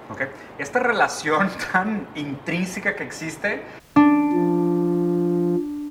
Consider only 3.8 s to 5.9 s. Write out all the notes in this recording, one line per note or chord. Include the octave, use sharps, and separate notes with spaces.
D4
F3